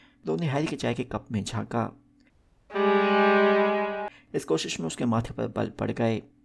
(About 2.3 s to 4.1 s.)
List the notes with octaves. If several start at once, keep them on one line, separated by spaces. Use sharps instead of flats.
G3 G#3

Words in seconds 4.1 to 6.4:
इस कोशिश में उसके माथे पर बल पड़ गए।